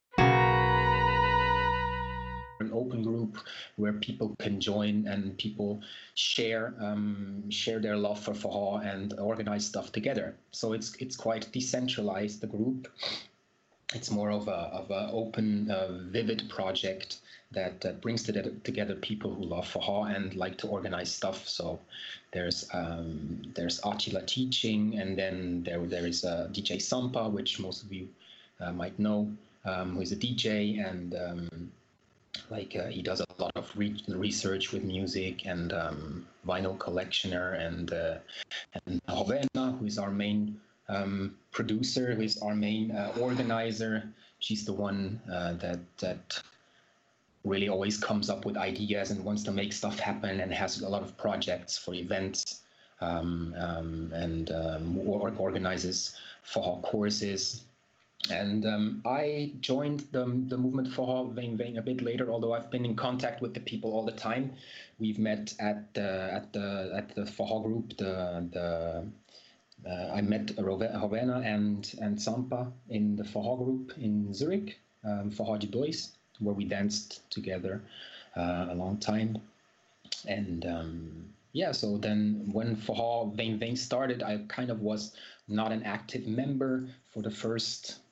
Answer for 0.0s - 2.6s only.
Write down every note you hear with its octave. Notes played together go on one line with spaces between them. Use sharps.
B1 C#3 A#3 F#4 B4 A#5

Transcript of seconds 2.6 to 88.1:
an open group where people can join and people share um, share their love for Forró and organize stuff together. So it's it's quite decentralized the group it's more of a of an open, uh, vivid project that, that brings together, people who love Forró and like to organize stuff. So there's um, there's Attila teaching, and then there there is a DJ Sampa, which most of you uh, might know, um, who is a DJ and um, like uh, he does a lot of re- research with music and um, vinyl collectioner and uh, and Rovena, who is our main um, producer, who is our main uh, organizer. She's the one uh, that that really always comes up with ideas and wants to make stuff happen and has a lot of projects for events um, um, and um, or organizes for courses. and um, I joined the, the movement Forró Vem Vem a bit later, although I've been in contact with the people all the time. We've met at the at the at the Forró group. The the uh, I met Rovena and and Sampa in the Forró group in Zurich, um, Faha Boys, where we danced together uh, a long time. And um, yeah, so then when Forró Vem Vem started, I kind of was not an active member for the first